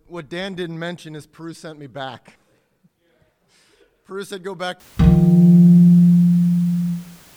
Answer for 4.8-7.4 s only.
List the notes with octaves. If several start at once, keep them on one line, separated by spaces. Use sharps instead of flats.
D#3 F3